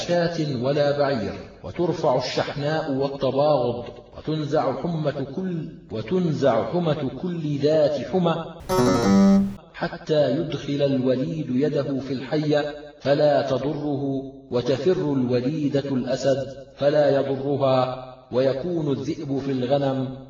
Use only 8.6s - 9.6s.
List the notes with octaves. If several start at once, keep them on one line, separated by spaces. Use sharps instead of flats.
F#3
B2
F#2
A#2
G2